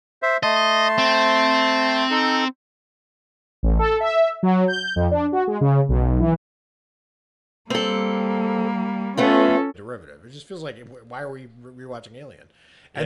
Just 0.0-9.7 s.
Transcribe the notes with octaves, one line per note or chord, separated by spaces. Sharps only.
C5 E5
A3 D#5 A5 C6
C4
D#4 A4
A1
A4
E5
F#3
G6
F2
D4
F#4
G#3
C#3
B1
E3
G3 A#3 C4 A4
A3 B3 C#4 F4 A4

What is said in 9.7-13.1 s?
derivative. It just feels like why are we re- rewatching Alien? And